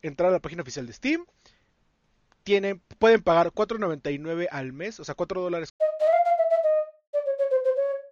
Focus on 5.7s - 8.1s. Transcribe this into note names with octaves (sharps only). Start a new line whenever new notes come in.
D#5
D#5
E5
F5
F5
E5
E5
D#5
D5
C#5
C#5
C5
C5
C#5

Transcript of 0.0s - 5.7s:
entrar a la página oficial de Steam, tienen, pueden pagar 4.99 al mes, o sea, 4 dólares